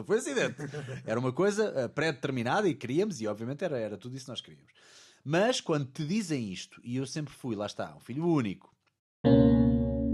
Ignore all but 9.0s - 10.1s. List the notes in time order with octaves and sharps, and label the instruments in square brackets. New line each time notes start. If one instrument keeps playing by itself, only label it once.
[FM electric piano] C#2 B2 A#3 C#4